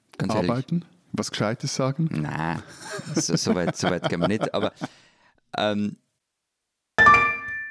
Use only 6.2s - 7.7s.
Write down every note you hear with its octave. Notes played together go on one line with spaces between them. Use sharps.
A6
D6
D7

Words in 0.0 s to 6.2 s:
Ganz Arbeiten? Ehrlich. Was Gescheites sagen? Na, so, so, weit, so weit gehen wir nicht. Aber ähm,